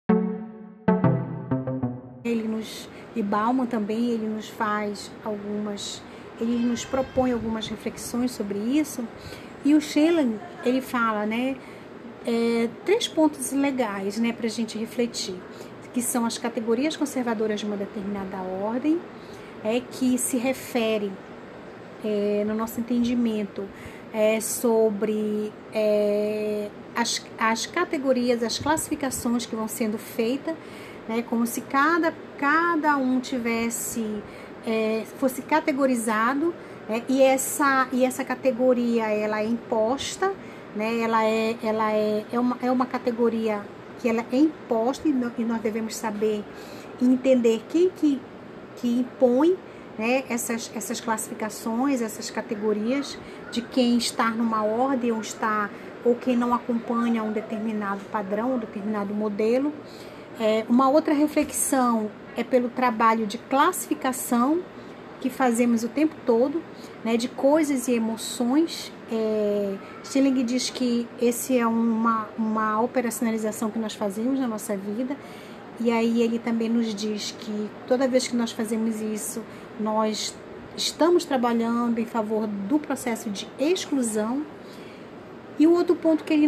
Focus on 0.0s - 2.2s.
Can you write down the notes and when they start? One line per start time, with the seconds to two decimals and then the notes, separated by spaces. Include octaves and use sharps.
0.09 F#3 A3
0.88 F#3 A3
1.04 C3 E3
1.51 C3
1.67 C3
1.83 B2